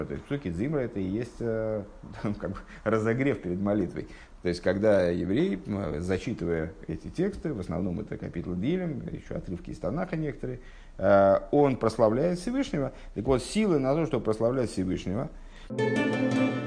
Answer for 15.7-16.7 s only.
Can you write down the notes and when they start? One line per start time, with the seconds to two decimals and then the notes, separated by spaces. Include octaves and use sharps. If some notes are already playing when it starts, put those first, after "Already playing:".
Already playing: B2 A3 C4
15.78 A4
15.96 D4
16.13 C4
16.31 C4
16.36 D4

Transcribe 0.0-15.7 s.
То есть Псуке Дзимра это и есть э, как бы разогрев перед молитвой. То есть, когда еврей, зачитывая эти тексты, в основном это капитул Дилем, еще отрывки из Танаха некоторые, э, он прославляет Всевышнего. Так вот, силы на то, чтобы прославлять Всевышнего, э,